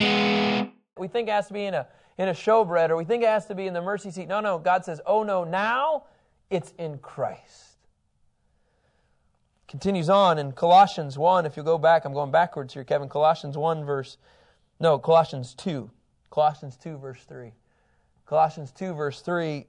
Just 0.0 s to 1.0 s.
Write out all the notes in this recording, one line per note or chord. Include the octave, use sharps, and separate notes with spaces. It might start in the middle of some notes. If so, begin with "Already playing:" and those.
G#3 B3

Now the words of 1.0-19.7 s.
we think it has to be in a, in a showbread, or we think it has to be in the mercy seat. No, no. God says, oh no, now it's in Christ. Continues on in Colossians 1. If you go back, I'm going backwards here, Kevin. Colossians 1, verse, no, Colossians 2. Colossians 2, verse 3. Colossians 2, verse 3.